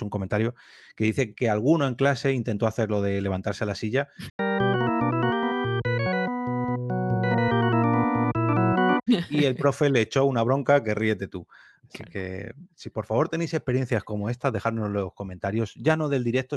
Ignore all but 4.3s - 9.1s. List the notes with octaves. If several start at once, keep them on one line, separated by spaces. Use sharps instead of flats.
G3 A#4
B2 G4
F#4
A#3
E4
B2 D4
E4
A#3 F#4
G4
B3
A#2
A#2 B4
C#5
F#3
B4
B3
B2
B2
F#3
A#2
B4
A#3
B4
A#2 G4
F#4
A#3 E4
D4
B3
A#2
A#2 E4
D4
F#3 E4
B3 F#4
D4